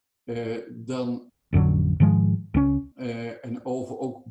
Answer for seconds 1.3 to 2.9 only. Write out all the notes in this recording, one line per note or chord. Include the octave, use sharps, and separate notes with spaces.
A1 F2 D3 F#3
G#2 D#3 F3 G#3
C#2 C#4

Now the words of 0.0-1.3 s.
eh, dan,